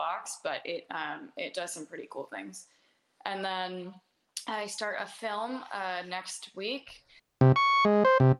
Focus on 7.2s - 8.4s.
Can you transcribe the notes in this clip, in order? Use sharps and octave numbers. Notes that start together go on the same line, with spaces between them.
C3
C#6
G#3
C5
C3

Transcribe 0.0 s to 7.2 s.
box but it um, it does some pretty cool things. And then i start a film uh, next week.